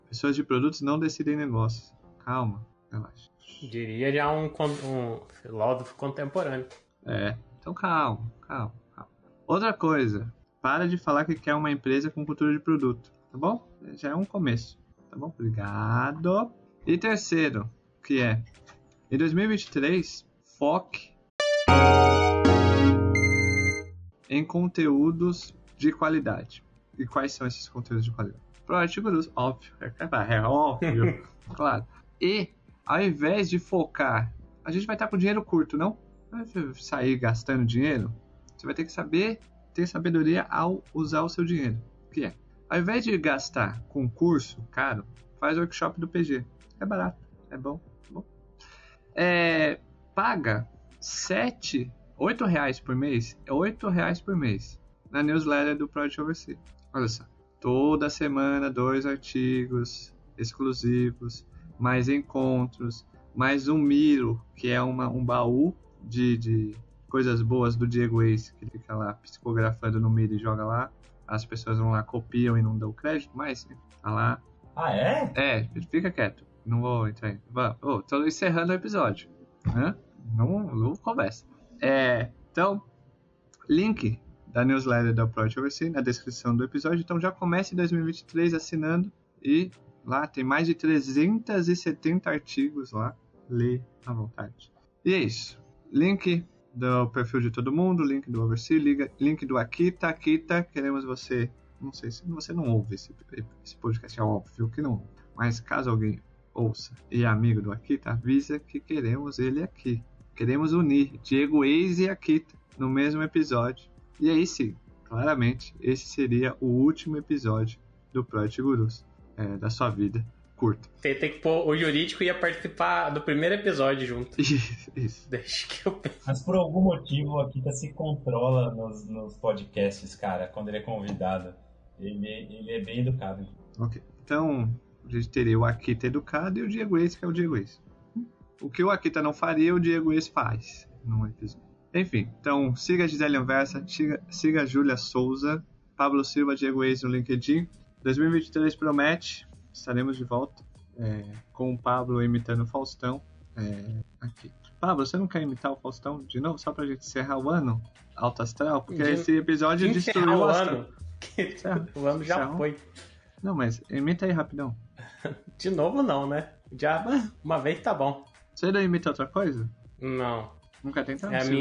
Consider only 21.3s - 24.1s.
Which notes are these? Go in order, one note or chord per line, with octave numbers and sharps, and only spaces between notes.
D5
F2 C3 C#4 D#4 G#4 A#4 F#5
F#2 A#2 C#4
C7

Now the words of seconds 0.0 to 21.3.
Pessoas de produtos não decidem negócios. Calma. Relaxa. Diria já um, um filósofo contemporâneo. É. Então calma. Calma. Calma. Outra coisa. Para de falar que quer uma empresa com cultura de produto. Tá bom? Já é um começo. Tá bom? Obrigado. E terceiro, que é em 2023, foque